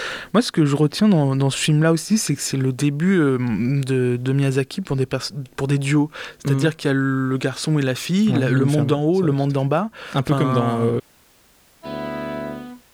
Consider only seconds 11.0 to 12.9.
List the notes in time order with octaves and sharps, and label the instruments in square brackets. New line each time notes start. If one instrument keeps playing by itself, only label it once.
[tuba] D2 [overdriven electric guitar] B3 [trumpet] E4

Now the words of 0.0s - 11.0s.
Moi, ce que je retiens dans, dans ce film-là aussi, c'est que c'est le début de, de Miyazaki pour des, pour des duos. C'est-à-dire qu'il y a le garçon et la fille. Ouais, la- une le monde d'en haut, le monde d'en bas. un peu comme dans